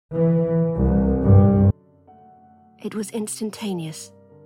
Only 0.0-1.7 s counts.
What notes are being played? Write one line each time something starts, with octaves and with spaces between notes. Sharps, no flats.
E3
C2
G2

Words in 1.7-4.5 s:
It was instantaneous,